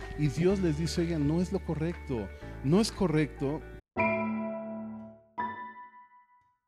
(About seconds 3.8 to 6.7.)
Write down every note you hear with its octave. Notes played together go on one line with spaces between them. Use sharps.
D2 A2 E5 B5 C7 D7
B5 A6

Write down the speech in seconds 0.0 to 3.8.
Y Dios les dice, oigan, no es lo correcto, no es correcto